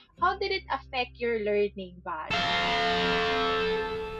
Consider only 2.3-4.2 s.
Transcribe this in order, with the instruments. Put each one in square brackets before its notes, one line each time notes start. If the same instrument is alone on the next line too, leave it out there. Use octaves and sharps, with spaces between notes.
[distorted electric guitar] A4 F5